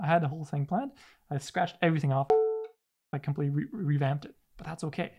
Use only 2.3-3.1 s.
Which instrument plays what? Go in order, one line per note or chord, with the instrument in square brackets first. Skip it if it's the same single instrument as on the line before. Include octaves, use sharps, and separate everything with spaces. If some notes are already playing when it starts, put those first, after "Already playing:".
Already playing: [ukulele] A4 F#5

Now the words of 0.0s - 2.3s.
I had the whole thing planned. I scratched everything off.